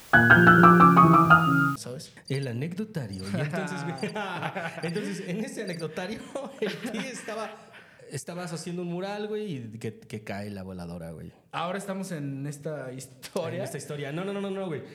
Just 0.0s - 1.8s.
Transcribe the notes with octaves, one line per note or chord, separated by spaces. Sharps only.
A#2 F#6 G#6
F6 G6
F3
E6 F#6
F3
D6 E6
C#3 D6 E6
C#6 D#6
E3
D6 E6
E3
D#6 F6
C#3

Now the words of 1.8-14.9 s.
¿sabes? El anecdotario. Y entonces, entonces, en ese anecdotario, el tío estaba estabas haciendo un mural, güey, y que, cae la voladora, güey. Ahora estamos en esta historia. En esta historia. No, no, no, no, no, güey.